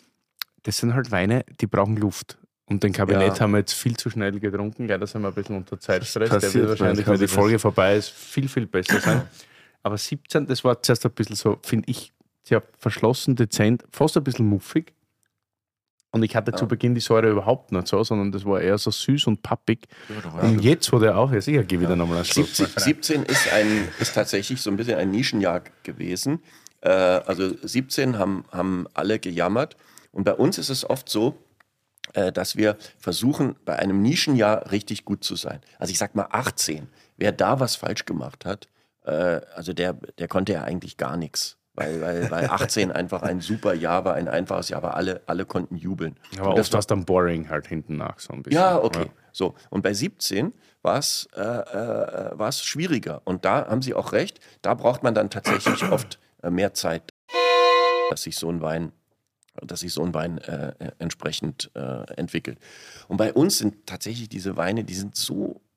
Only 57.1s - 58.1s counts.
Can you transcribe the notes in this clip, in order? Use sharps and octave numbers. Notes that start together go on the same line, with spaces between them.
F4 B4